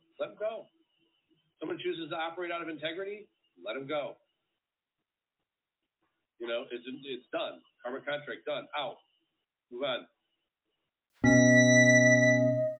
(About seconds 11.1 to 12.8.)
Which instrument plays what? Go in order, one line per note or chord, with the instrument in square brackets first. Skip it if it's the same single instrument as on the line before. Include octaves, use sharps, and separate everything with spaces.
[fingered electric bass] B2 [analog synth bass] C#4 [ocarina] D#5 [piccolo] B6